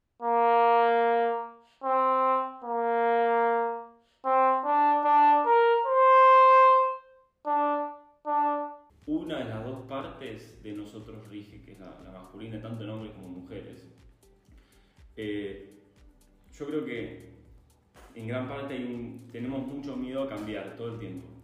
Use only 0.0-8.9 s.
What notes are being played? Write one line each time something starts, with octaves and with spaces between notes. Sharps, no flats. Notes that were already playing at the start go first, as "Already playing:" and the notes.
A#3
C4
A#3
C4
D4
D4
A#4
C5
D4
D4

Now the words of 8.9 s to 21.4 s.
una de las dos partes de nosotros rige, que es la, la masculina, tanto en hombres como en mujeres. Eh, yo creo que en gran parte un- tenemos mucho miedo a cambiar todo el tiempo.